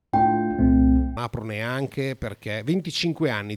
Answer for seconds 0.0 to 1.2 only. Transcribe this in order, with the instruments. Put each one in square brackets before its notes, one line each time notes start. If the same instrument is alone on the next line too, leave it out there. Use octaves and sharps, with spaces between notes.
[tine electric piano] A2 A3 D4 F4 [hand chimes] G5
[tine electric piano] C2 A#2 A3 C4